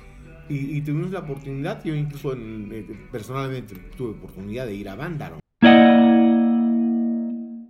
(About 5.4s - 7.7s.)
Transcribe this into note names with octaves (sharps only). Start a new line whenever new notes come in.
A#3 E4 D5 D#5 F#5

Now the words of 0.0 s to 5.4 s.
Y, y tuvimos la oportunidad, yo incluso en- personalmente tuve oportunidad de ir a Avándaro,